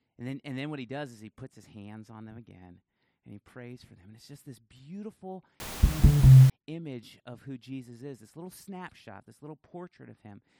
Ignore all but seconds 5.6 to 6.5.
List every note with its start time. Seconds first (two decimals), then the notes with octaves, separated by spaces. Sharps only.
5.83 D#3
6.04 D3
6.23 C3